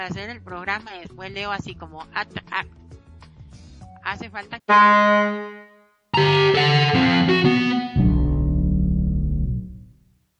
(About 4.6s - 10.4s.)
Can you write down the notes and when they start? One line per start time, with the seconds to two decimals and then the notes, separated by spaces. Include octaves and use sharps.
4.68 G#3
6.14 G4 A#5
6.55 A4 F#5
6.94 F3 C4
7.29 F#4
7.45 B3
7.96 D1 B1 F#3 D4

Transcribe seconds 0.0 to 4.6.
de hacer el programa y después leo así como hace falta